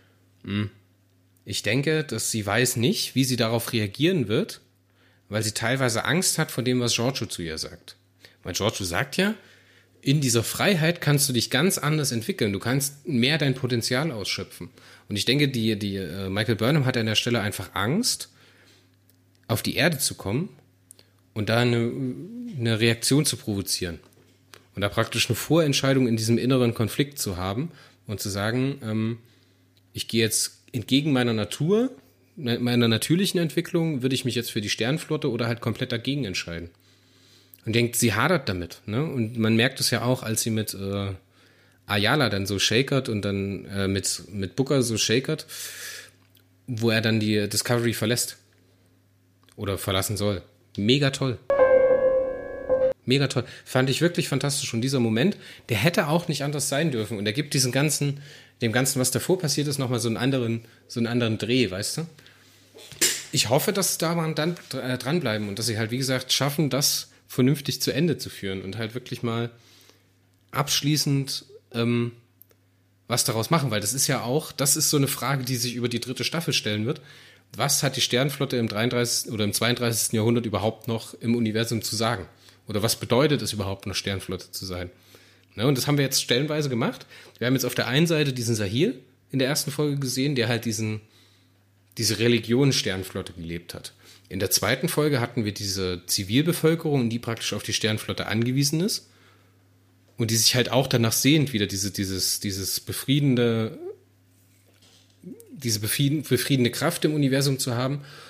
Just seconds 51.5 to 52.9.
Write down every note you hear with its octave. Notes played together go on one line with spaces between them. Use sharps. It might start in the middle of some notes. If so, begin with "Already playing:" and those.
Already playing: C#5
C5
B4
C5
C5